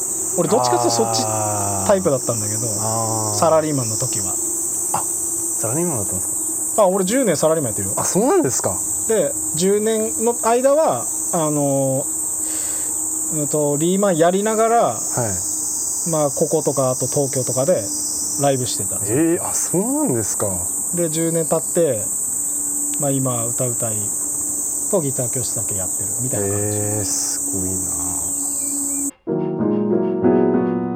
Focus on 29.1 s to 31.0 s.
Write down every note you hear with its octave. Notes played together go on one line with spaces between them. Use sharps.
D#3 F#3 A#3 E4
A#2 G#3 D#4 G#4
F#3 A#3 E4
A#2 F#3 B3 E4 G#4
A#2 F#3 B3 F#4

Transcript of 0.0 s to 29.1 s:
俺どっちかっていうとそっちタイプだったんだけどあー。サラリーマンの時は。サラリーマンだったんですか？あ俺10年サラリーマンやってるよ。あそうなんですか。で10年の間はあの うんとリーマンやりながらはい。まあこことかあと東京とかでライブしてた。えー、あそうなんですか。で10年経って、まあ、今歌うたいとギター教室だけやってるみたいな感じ、えー、すごいな。